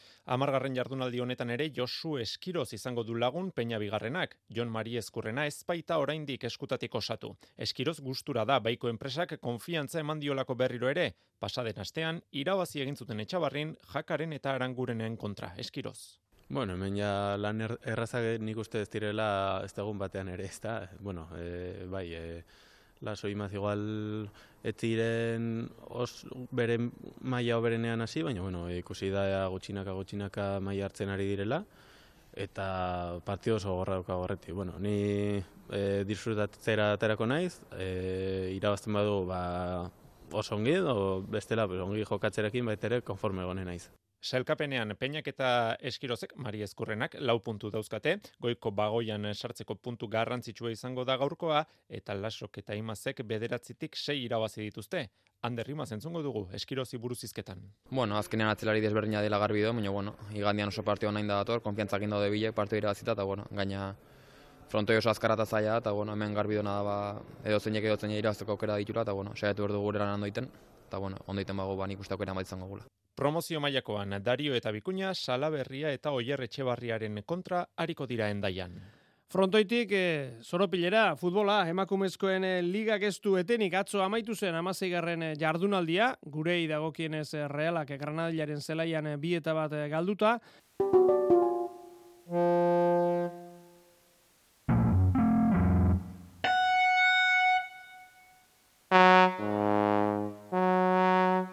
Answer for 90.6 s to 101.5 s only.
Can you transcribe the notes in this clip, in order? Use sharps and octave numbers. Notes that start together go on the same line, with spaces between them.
G4
F#4
D5
F4
G#5
F3
A#2 F3 A3 A#3
F#2
A3 C4
F2 F3 G3
F#5
F#3
G#2
F#3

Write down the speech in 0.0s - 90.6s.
Amargarren jardunaldi honetan ere Josu Eskiroz izango du lagun peina bigarrenak. Jon Mari Eskurrena ez baita oraindik eskutatik osatu. Eskiroz gustura da baiko enpresak konfiantza eman diolako berriro ere. Pasaden astean, irabazi egin zuten etxabarrin jakaren eta arangurenen kontra. Eskiroz. Bueno, hemen ja lan er, errazak nik uste ez direla ez batean ere, ez da? Bueno, e, bai, e, laso imaz igual ez os, bere maia oberenean hasi, baina bueno, ikusi da gutxinaka gutxinaka maia hartzen ari direla eta partido oso gorra dauka gorreti. Bueno, ni e, disfrutatzera aterako naiz, e, irabazten badu ba, oso ongi, o bestela ongi jokatzerekin baita ere konforme gonen naiz. Sailkapenean peinak eta eskirozek, Mari Ezkurrenak, lau puntu dauzkate, goiko bagoian sartzeko puntu garrantzitsua izango da gaurkoa, eta lasok eta imazek bederatzitik sei irabazi dituzte. Ander Rima zentzungo dugu, eskirozi buruzizketan. Bueno, azkenean atzelari desberdina dela garbi do, baina, bueno, igandian oso partio nahi da dator, konfiantzak indo de bilek partio irabazita, eta, bueno, gaina frontoi oso azkarata zaila, eta, bueno, hemen garbi nada ba, edo zeinek edo zeinek irabazteko aukera ditula, eta, bueno, saiatu berdu gure lan ondoiten, eta, bueno, ondoiten bago ba, nik uste aukera maitzango gula. Promozio mailakoan Dario eta Bikuña Salaberria eta Oier Etxebarriaren kontra hariko dira endaian. Frontoitik, e, eh, zoropilera, futbola, emakumezkoen e, liga gestu etenik atzo amaitu zen amazeigarren e, jardunaldia, gurei dagokienez e, realak e, granadilaren zelaian e, bi eta bat galduta,